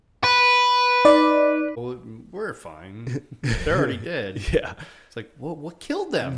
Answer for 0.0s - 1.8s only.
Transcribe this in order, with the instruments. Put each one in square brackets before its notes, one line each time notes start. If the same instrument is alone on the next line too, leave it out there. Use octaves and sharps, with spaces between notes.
[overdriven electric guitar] B4
[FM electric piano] D#4 D5